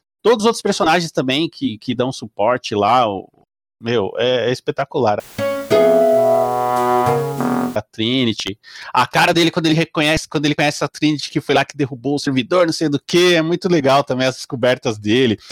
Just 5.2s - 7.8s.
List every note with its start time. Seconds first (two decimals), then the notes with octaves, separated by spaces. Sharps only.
5.38 C#4
5.70 F2 B3 F4 G#4 E5
6.14 B2
6.76 F#4
7.06 C#3 A#4
7.37 F1 B3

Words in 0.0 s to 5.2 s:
Todos os outros personagens também que, que dão suporte lá, o, meu, é, é, espetacular.